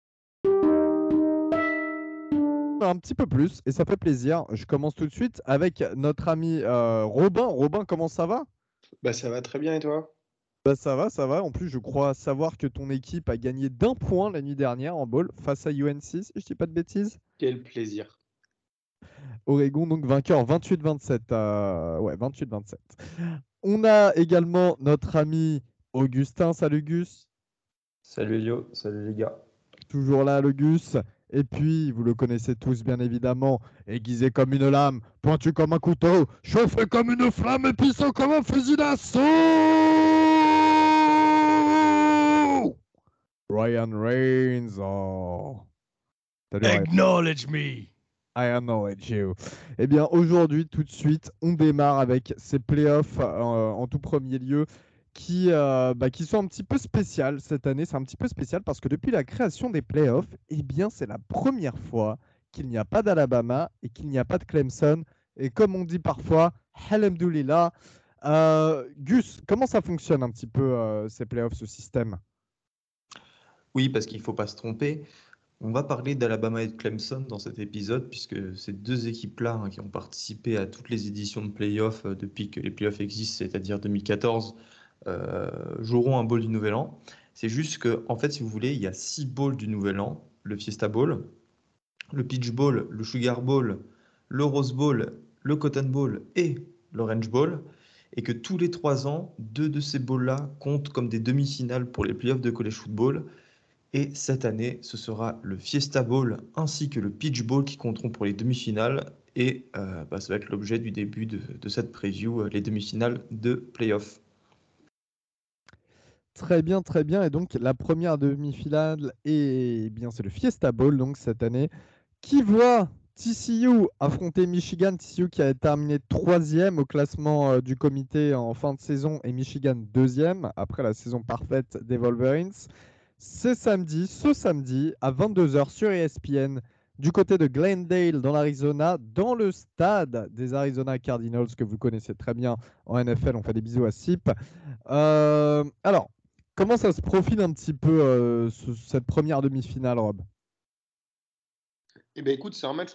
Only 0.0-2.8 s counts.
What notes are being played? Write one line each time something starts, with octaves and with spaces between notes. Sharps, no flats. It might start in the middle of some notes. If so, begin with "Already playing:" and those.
G4
D#4
D#4
E5
D4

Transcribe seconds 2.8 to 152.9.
a un petit peu plus et ça fait plaisir. Je commence tout de suite avec notre ami euh, Robin. Robin, comment ça va? Bah ça va très bien et toi? Bah ça va, ça va. En plus, je crois savoir que ton équipe a gagné d'un point la nuit dernière en ball face à UNC, si je dis pas de bêtises. Quel plaisir. Oregon, donc vainqueur 28-27. Euh, ouais, 28-27. On a également notre ami Augustin. Salut Gus. Salut Elio, salut les gars. Toujours là, le Gus. Et puis, vous le connaissez tous, bien évidemment, aiguisé comme une lame, pointu comme un couteau, chauffé comme une flamme et puissant comme un fusil d'assaut Ryan Reigns. Oh. Acknowledge me. I acknowledge you. Eh bien, aujourd'hui, tout de suite, on démarre avec ces playoffs euh, en tout premier lieu qui, euh, bah, qui sont un petit peu spéciales cette année. C'est un petit peu spécial parce que depuis la création des playoffs, eh bien, c'est la première fois qu'il n'y a pas d'Alabama et qu'il n'y a pas de Clemson. Et comme on dit parfois, Alhamdoulilah. Euh, Gus, comment ça fonctionne un petit peu ces playoffs, ce système? Oui, parce qu'il ne faut pas se tromper. On va parler d'Alabama et de Clemson dans cet épisode, puisque ces deux équipes-là hein, qui ont participé à toutes les éditions de playoffs depuis que les playoffs existent, c'est-à-dire 2014, euh, joueront un bowl du Nouvel An. C'est juste que, en fait, si vous voulez, il y a six bowls du Nouvel An le Fiesta Bowl, le Peach Bowl, le Sugar Bowl, le Rose Bowl, le Cotton Bowl et l'Orange Bowl, et que tous les trois ans, deux de ces bowls-là comptent comme des demi-finales pour les playoffs de college football. Et cette année, ce sera le Fiesta Bowl ainsi que le Peach Bowl qui compteront pour les demi-finales. Et euh, bah, ça va être l'objet du début de, cette preview, euh, les demi-finales de playoffs. Très bien, très bien. Et donc la première demi-finale, eh bien c'est le Fiesta Bowl cette année, qui voit TCU affronter Michigan? TCU qui a terminé troisième au classement euh, du comité en fin de saison et Michigan deuxième après la saison parfaite des Wolverines. C'est samedi, ce samedi à 22h sur ESPN du côté de Glendale dans l'Arizona, dans le stade des Arizona Cardinals que vous connaissez très bien en NFL. On fait des bisous à SIP. Euh, alors, Comment ça se profile un petit peu euh, cette première demi-finale, Rob? Eh bien, écoute, c'est un match